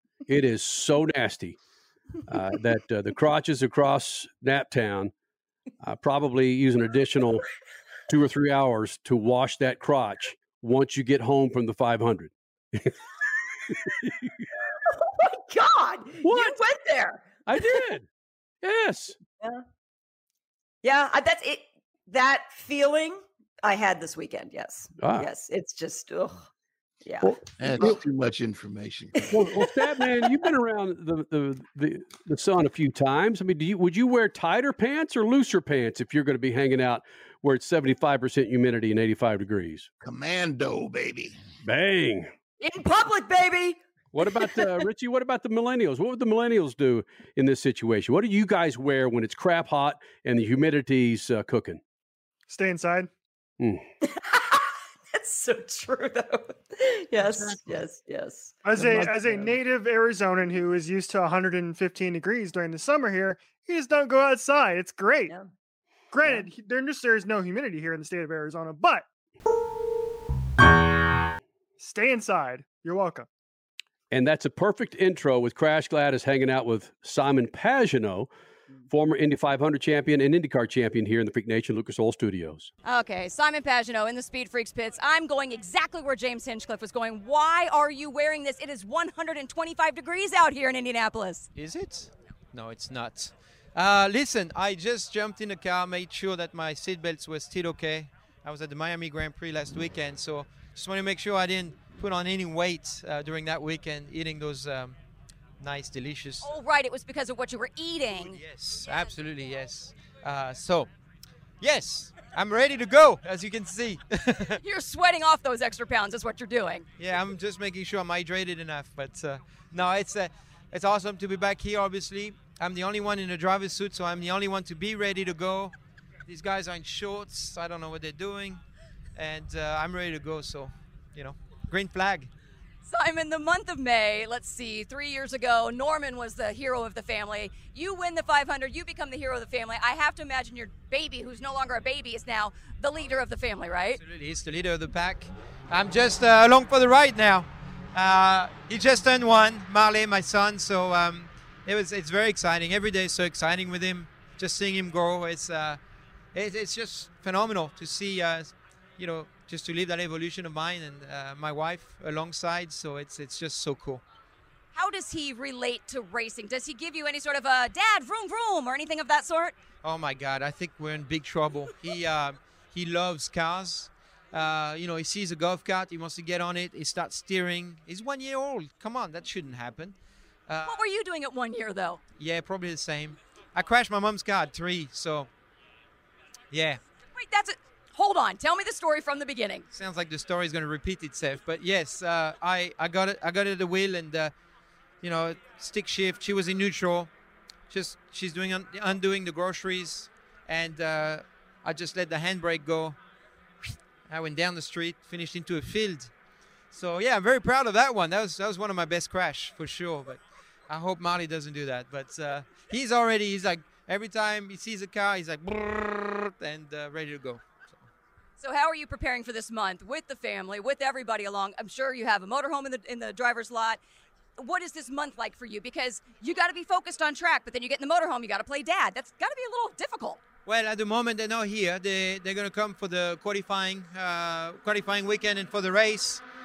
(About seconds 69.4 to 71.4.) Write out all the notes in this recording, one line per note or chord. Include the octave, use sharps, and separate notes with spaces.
A4 A#4
C2
E2 B2 C#6 G6